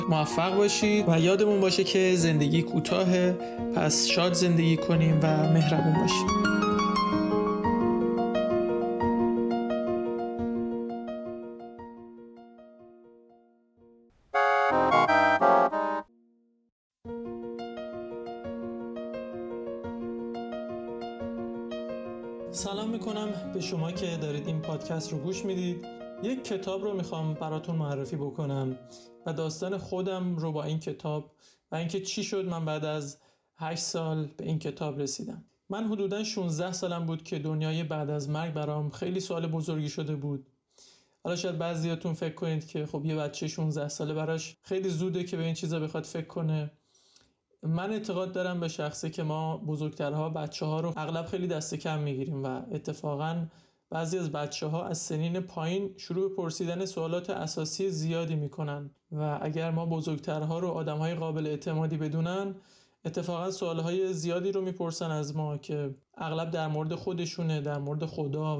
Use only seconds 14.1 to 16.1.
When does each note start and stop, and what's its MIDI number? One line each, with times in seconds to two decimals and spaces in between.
14.34 14.70 68
14.34 14.70 73
14.34 14.70 77
14.34 14.70 78
14.71 14.89 40
14.71 14.89 47
14.71 14.89 60
14.71 14.89 63
14.91 15.05 47
14.91 15.05 51
14.91 15.05 56
14.91 15.05 77
14.91 15.05 85
15.08 15.36 43
15.08 15.36 63
15.08 15.36 76
15.08 15.36 79
15.08 15.36 91
15.40 15.66 53
15.40 15.66 54
15.40 15.66 57
15.40 15.66 58
15.40 15.66 61
15.40 15.66 67
15.71 15.99 55
15.71 15.99 56
15.71 15.99 63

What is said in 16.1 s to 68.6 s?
شما که دارید این پادکست رو گوش می‌دید یک کتاب رو می‌خوام براتون معرفی بکنم و داستان خودم رو با این کتاب و اینکه چی شد من بعد از 8 سال به این کتاب رسیدم. من حدودا 16 سالم بود که دنیای بعد از مرگ برام خیلی سوال بزرگی شده بود. حالا شاید بعضیاتون فکر کنید که خب یه بچه 16 ساله براش خیلی زوده که به این چیزا بخواد فکر کنه. من اعتقاد دارم به شخصه که ما بزرگترها بچه ها رو اغلب خیلی دست کم می‌گیریم و اتفاقا بعضی از بچه ها از سنین پایین شروع به پرسیدن سوالات اساسی زیادی می‌کنن و اگر ما بزرگترها رو آدم های قابل اعتمادی بدونن اتفاقا سوالهای زیادی رو می‌پرسن از ما که اغلب در مورد خودشونه در مورد خدا